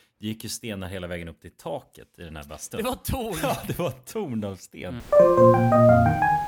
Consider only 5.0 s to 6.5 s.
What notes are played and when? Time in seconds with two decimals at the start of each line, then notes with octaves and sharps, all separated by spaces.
5.12 D5
5.20 F3 C5
5.37 A#2 C5
5.54 A#2 G5
5.71 A#2 D#5
5.89 F2 F5
6.06 D#3 G5
6.22 G#5